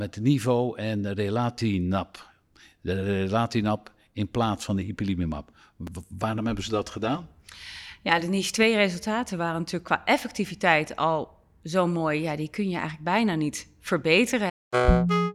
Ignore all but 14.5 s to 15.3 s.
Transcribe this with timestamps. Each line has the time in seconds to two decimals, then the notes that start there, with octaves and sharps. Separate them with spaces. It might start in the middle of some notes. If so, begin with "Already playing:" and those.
14.73 B2
14.88 F3
15.10 G#4